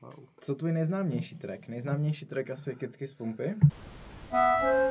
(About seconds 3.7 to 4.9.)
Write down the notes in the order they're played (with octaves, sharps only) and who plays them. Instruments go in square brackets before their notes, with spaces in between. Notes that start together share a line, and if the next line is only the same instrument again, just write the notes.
[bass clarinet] B3 [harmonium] E5
[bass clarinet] C#4 [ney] C5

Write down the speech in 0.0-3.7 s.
Co tvůj nejznámější track? Nejznámější track asi Kitky z Pumpy,